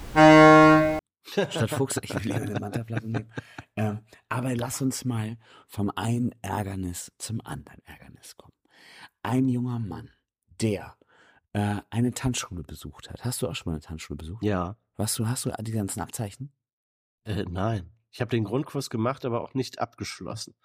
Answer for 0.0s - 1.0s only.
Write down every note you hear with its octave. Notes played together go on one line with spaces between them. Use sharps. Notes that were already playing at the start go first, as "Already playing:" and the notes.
D#3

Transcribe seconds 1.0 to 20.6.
Statt Fuchs, ich will eine Manta-Platte nehmen. Ähm, aber lass uns mal vom einen Ärgernis zum anderen Ärgernis kommen. Ein junger Mann, der äh, eine Tanzschule besucht hat. Hast du auch schon mal eine Tanzschule besucht? Ja. Was du, hast du die ganzen Abzeichen? Äh, nein. Ich habe den Grundkurs gemacht, aber auch nicht abgeschlossen.